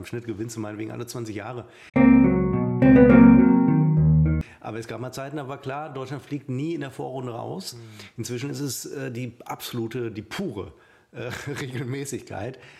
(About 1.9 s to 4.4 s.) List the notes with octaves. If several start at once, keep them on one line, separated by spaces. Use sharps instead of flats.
C#2 A#3 C4
F#3
B2
C#2 C4
B3
F#3 A#3 C4
F#3
D#3
D#2
D#3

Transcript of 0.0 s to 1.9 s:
Im Schnitt gewinnst du meinetwegen alle 20 Jahre.